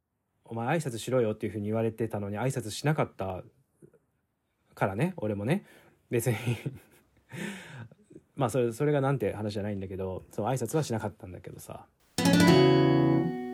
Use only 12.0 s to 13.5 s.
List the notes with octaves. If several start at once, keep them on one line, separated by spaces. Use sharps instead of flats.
B3
C#4
D4
E4
E2 C#3 E3 F#4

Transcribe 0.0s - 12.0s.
お前挨拶しろよっていうふうに言われてたのに挨拶しなかったからね、俺もね。別にまあそれ、それがなんて話じゃないんだけど、そう挨拶はしなかったんだけどさ。